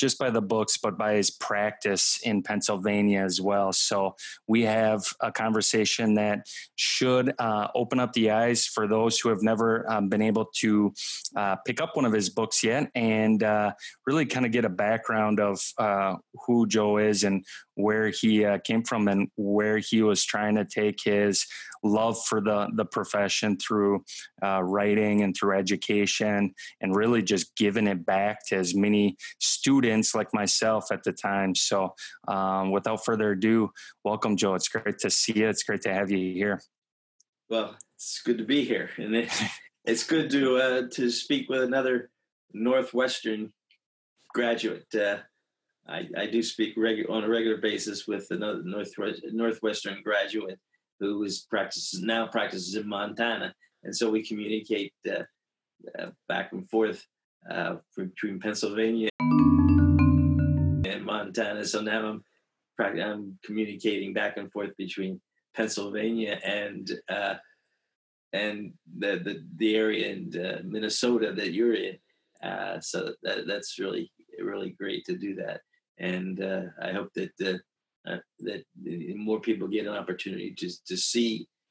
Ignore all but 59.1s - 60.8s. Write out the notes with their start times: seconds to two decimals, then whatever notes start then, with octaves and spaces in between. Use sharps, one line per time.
59.20 D#3 B3
59.31 D4
59.39 F2 C#4
59.59 F2
59.69 D4
59.78 D3
59.99 D3 C4
60.18 D3
60.39 D3
60.57 F#2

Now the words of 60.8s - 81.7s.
and Montana. So now I'm I'm communicating back and forth between Pennsylvania and uh, and the, the the area in uh, Minnesota that you're in. So that, that's really really great to do that and uh, I hope that uh, uh, that more people get an opportunity to to see